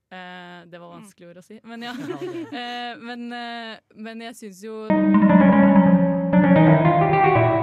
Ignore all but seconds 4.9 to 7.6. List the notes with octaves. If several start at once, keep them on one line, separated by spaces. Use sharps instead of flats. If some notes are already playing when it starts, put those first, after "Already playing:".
Already playing: G3 D#4
G#3
G3
F#3 D4
G3 C#4
G#3 C#4
G3
F#3
F3
F#3 D4
F3 C#4
E3 D#4
D#3 E4
F4
G4
G4
F#4
A#2 E4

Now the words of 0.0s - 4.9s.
Eh, det var vanskelig ord å si, men ja. Eh, men, eh, men jeg syns jo,